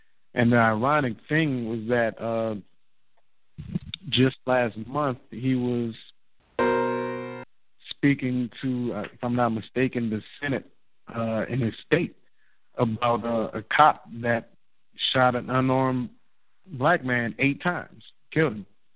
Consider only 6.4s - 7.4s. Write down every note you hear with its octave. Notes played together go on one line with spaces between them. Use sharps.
B2 A#4 C5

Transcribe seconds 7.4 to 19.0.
speaking to, uh, if I'm not mistaken, the Senate uh, in his state about uh, a cop that shot an unarmed black man eight times, killed him.